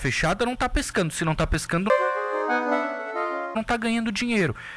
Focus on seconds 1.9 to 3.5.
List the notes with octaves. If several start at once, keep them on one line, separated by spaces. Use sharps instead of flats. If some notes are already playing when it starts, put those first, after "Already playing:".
Already playing: C5 D5
F#4
G#4
D#4
B3 F#5 G#5
D4
E5 F#5
C#4
A4
F4 D#5 F5
C#4